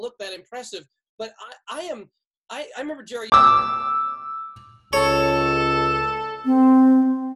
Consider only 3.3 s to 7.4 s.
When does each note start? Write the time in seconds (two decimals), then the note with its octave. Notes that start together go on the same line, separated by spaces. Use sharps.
3.32 D6 E6
4.93 C#2 A4 C#5
6.45 C4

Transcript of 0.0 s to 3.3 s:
look that impressive. But I, I am, I, I remember, Jerry,